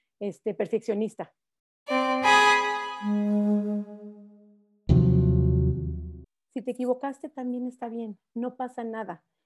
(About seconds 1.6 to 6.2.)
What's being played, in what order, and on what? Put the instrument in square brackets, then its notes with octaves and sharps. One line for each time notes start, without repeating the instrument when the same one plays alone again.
[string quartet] C4 D5
G#4 G#5 B5 D#6
[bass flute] G#3
[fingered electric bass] D#2 C3 F3 F#3